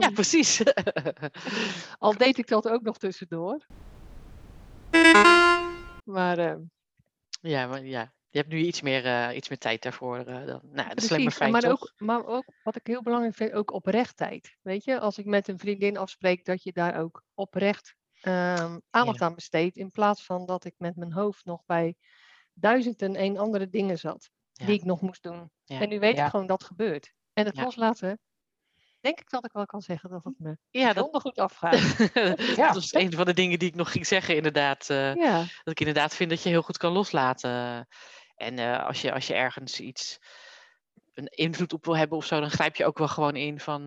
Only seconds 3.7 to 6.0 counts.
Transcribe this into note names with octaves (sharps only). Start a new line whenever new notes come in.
E4
E4
G#3
F4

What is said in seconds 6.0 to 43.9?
Maar eh, ja, maar ja, je hebt nu iets meer, eh, iets meer tijd daarvoor. dan. Nou, dat is alleen maar fijn, maar, toch? ook, maar ook wat ik heel belangrijk vind, ook oprechtheid. Weet je, als ik met een vriendin afspreek, dat je daar ook oprecht ehm, aandacht aan besteedt. In plaats van dat ik met mijn hoofd nog bij duizend en één andere dingen zat. Ja. Die ik nog moest doen. Ja. En nu weet ik gewoon dat gebeurt. En het Ja. loslaten, denk ik dat ik wel kan zeggen dat het me Ja, dat, goed afgaat. dat was een van de dingen die ik nog ging zeggen, inderdaad. eh, ja, dat ik inderdaad vind dat je heel goed kan loslaten. En eh, als, je, als je ergens iets, een invloed op wil hebben of zo, dan grijp je ook wel gewoon in van,